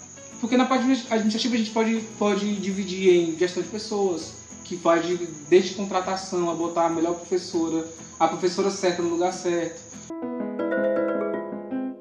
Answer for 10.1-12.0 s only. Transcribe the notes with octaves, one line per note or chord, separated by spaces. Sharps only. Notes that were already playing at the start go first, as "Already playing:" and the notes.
Already playing: E4
B3
G#3
E4 B4 D5
C5 E5
G#3
C5 E5
E4 B4 D5
B4 D5
G#3
G#4
G#3 F4
G#3
C4